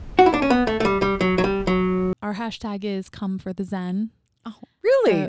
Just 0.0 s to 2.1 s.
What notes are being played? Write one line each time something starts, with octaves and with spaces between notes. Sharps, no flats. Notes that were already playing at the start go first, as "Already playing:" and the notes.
F#4
E4
D4
C#4
B3
A3
A3
G3
G3
F#3
F#3
G3
F#3